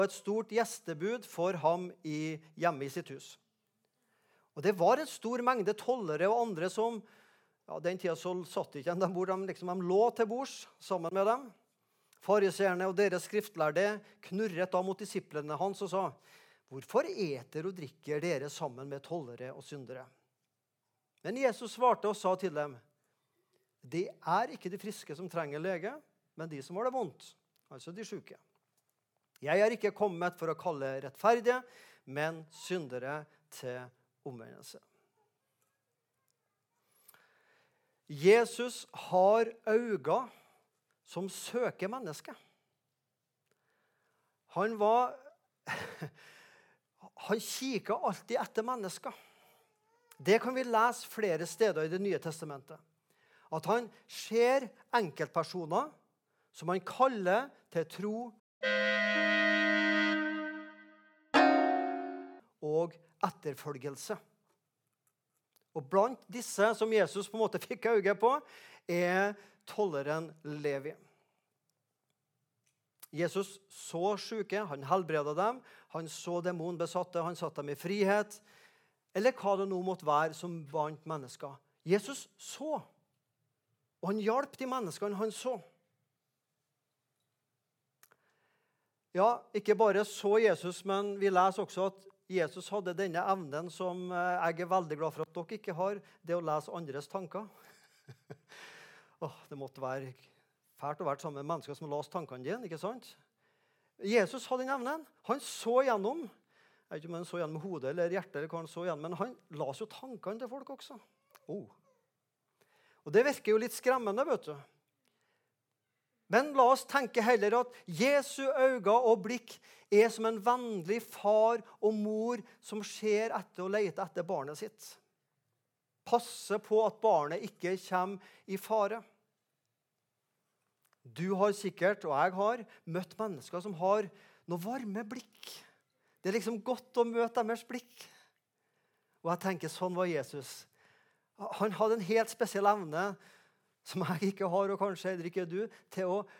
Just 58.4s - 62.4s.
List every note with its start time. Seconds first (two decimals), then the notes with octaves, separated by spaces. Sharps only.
58.63 G#3 C5 D#5 E5
59.15 D#4
61.34 C#4 D#4 F4 F#4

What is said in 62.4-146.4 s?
og etterfølgelse. Og Blant disse som Jesus på en måte fikk øye på, er tolleren Levi. Jesus så syke, han helbreda dem. Han så demonbesatte, han satte dem i frihet. Eller hva det nå måtte være som vant mennesker. Jesus så, og han hjalp de menneskene han så. Ja, ikke bare så Jesus, men vi leser også at Jesus hadde denne evnen som eh, jeg er veldig glad for at dere ikke har, det å lese andres tanker. oh, det måtte være fælt å være sammen med mennesker som leste tankene dine. ikke sant? Jesus hadde den evnen. Han så gjennom. Jeg vet ikke om han så gjennom hodet eller hjertet, eller hva han så gjennom, men han leste jo tankene til folk også. Oh. Og Det virker jo litt skremmende. vet du. Men la oss tenke heller at Jesu øyne og blikk er som en vennlig far og mor som ser etter og leter etter barnet sitt. Passe på at barnet ikke kommer i fare. Du har sikkert, og jeg har, møtt mennesker som har noe varme blikk. Det er liksom godt å møte deres blikk. Og jeg tenker, sånn var Jesus. Han hadde en helt spesiell evne som jeg ikke har, og kanskje heller ikke du, til å